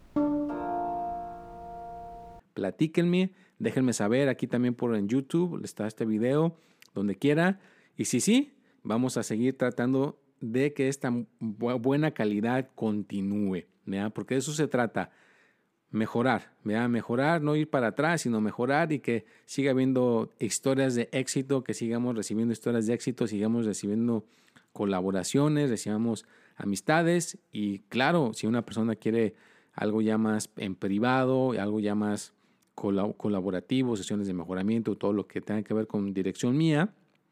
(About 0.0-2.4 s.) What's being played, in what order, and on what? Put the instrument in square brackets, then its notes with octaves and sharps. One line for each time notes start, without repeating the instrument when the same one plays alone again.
[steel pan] D4
[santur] F3 A3 A#3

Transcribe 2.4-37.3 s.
Platíquenme, déjenme saber aquí también por en YouTube, está este video, donde quiera. Y si sí, vamos a seguir tratando de que esta buena calidad continúe, porque de eso se trata mejorar, mejorar, no ir para atrás, sino mejorar y que siga habiendo historias de éxito, que sigamos recibiendo historias de éxito, sigamos recibiendo colaboraciones, recibamos amistades y claro, si una persona quiere algo ya más en privado, algo ya más colaborativo, sesiones de mejoramiento, todo lo que tenga que ver con dirección mía,